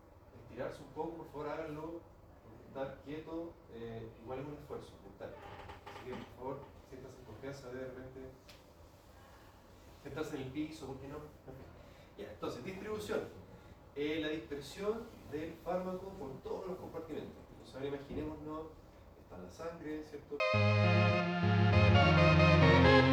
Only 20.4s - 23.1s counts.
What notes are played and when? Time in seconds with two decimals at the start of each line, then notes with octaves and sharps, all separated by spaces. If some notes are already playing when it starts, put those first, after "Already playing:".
Already playing: C5 D#5
20.54 G#2
20.84 F3
21.13 F3
21.43 G#2
21.72 F2 C5 D#5
21.95 C#5 F5
22.02 D#3
22.17 C5 D#5
22.32 F2
22.39 C5 D#5
22.62 C3 A#4 C#5
22.84 G#4 C5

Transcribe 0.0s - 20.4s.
estirarse un poco, por favor háganlo. Estar quieto, eh, igual es un esfuerzo mental. Así que por favor, siéntanse en confianza de repente. Sentarse en el piso, ¿por qué no? Ya, entonces, distribución. Eh, la dispersión del fármaco por todos los compartimentos. Entonces, ahora imaginémonos, la sangre, ¿cierto?